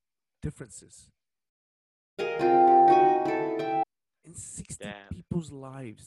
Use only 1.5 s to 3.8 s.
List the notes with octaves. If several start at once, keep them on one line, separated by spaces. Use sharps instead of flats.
G#4 A#4 D#5 F5
C4 F4 G5
G4
D#4 F#4 G#5
E4 A4
E5 G5